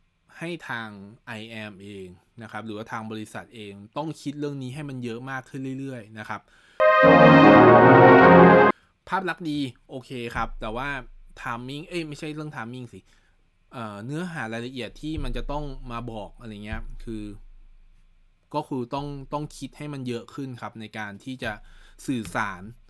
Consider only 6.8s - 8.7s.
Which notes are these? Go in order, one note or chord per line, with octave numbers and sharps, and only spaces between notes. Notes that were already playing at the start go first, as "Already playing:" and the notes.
Already playing: C5 D#5
F2 D#3 A#3 C#4
A#2 G#3 C#4 D#4 F#4
C3 F3 C4 F#4 A#4
F#2 F3 G#3 G#4 C5